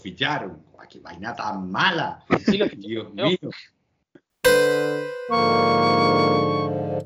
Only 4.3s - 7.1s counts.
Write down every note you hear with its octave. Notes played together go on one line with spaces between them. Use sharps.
D3 B4 C5
G#2 D3 F3 A#3 C#6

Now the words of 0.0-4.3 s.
ficharon. ¡Qué vaina tan mala! Dios mío.